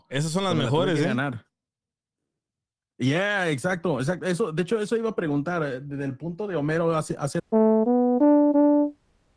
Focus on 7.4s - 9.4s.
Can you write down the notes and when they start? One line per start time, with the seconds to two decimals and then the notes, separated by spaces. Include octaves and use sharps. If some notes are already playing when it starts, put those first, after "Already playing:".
7.53 A3
7.86 B3
8.20 D4
8.54 D4